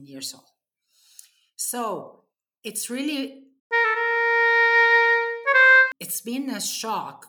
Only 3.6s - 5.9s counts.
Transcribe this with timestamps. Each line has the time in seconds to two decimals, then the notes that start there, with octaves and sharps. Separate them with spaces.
3.72 A#4
3.84 A4
3.95 A#4
5.46 C#5
5.54 C5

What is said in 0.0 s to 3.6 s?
years old. So it's really,